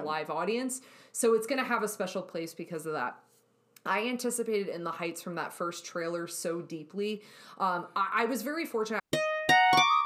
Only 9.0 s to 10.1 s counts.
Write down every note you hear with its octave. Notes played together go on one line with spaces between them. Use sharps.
D#5
F#5 A#5
C#6 D6
D#6